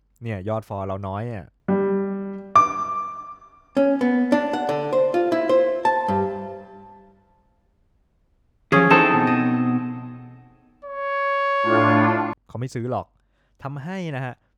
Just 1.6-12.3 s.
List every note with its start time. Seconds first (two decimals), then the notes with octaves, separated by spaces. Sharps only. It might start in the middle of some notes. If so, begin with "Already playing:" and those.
1.68 G3
2.56 D6
3.77 C#4
4.01 B3
4.32 D4
4.53 F#5
4.69 D3
4.92 C5
5.14 F4
5.32 E4
5.49 C5
5.85 A5
6.08 G2
8.72 E3 F3 C#4 G#4
8.90 E3 C4 D#4 E4 A4 A5
9.13 B2
9.27 D#5
10.85 C#5
11.63 A2 D4 F4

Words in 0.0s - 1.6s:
เนี่ยยอด follow เราน้อยอะ